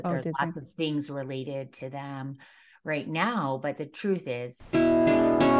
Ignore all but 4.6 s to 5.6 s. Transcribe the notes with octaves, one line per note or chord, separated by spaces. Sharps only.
B2 E4
G#3 B3 D4
B2 C#4